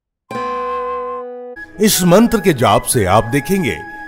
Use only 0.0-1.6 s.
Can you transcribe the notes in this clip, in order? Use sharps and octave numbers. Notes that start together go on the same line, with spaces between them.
B3 G5 C6